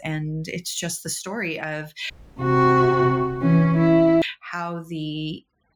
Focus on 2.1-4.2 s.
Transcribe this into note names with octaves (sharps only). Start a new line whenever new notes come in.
C3 F#4
E3 C#4
E4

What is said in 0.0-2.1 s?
And it's just the story of